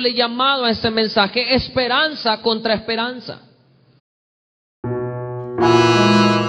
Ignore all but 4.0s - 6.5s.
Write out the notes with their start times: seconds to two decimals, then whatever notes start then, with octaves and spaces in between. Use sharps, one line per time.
4.84 B2
5.58 A#2 E3 F#4 G#5
5.94 G#3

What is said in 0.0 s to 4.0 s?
le he llamado a este mensaje esperanza contra esperanza.